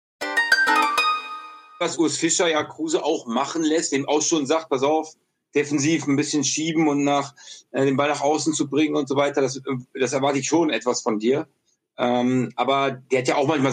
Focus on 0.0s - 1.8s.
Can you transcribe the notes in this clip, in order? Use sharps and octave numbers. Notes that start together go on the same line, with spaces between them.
D4 G4 C5
A#5
G6
C4 D#4 A4 F#6
D#6
D6
D#6